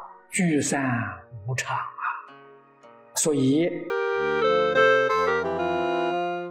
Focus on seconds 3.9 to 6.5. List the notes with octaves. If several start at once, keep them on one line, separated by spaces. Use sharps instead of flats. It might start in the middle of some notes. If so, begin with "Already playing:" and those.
Already playing: G4 A#4
D2
F3 A4 C5
C3 A4 C5
F2 A4 C5
G4 A#4
E3 G4
F4
C4
F3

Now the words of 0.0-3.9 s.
聚散无常啊，所以